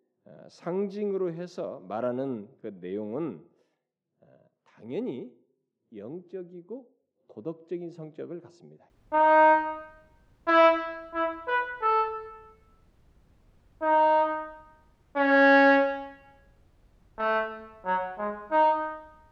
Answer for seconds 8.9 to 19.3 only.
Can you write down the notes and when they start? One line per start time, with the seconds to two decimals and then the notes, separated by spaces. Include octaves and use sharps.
9.13 D#4
10.47 E4
11.14 E4
11.48 B4
11.82 A4
13.82 D#4
15.17 C#4
17.18 A3
17.86 F#3
18.18 G#3
18.51 D#4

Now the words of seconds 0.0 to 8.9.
어, 상징으로 해서 말하는 그 내용은 어, 당연히 영적이고 도덕적인 성격을 갖습니다.